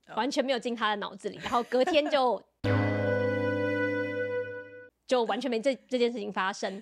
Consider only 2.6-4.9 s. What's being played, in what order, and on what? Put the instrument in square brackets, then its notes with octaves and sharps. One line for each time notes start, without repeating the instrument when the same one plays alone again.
[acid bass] G#2 [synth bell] C4 D4 D5 [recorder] B4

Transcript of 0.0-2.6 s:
完全没有进他的脑子里，然后隔天就。